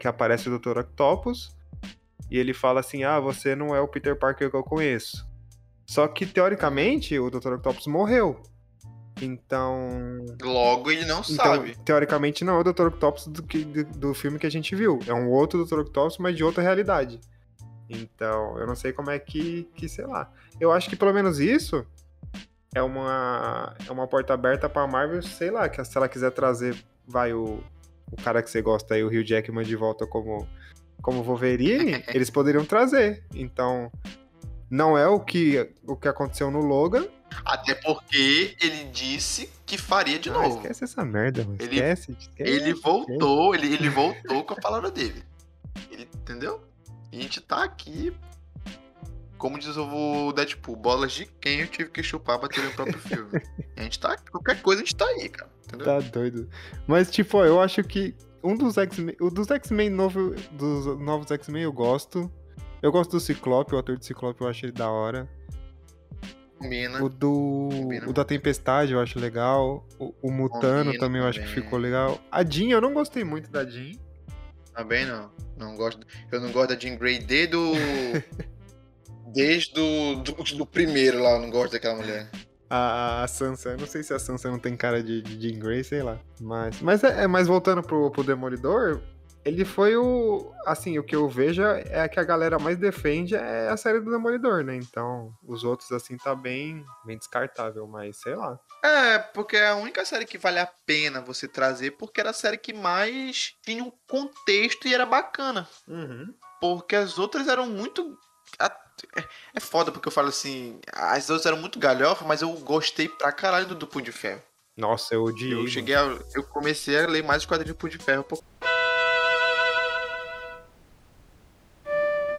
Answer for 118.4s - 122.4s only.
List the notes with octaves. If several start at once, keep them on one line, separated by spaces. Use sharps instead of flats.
B4 E5
D5